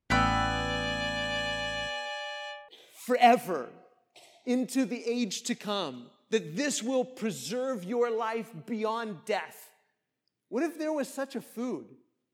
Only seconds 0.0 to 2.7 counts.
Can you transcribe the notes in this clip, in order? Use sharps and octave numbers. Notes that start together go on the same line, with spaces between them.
A1 B3 D5 G5 G#5 E6